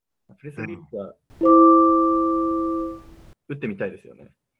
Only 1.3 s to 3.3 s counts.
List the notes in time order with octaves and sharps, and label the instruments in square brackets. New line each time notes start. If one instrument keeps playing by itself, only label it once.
[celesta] E4 C5 D6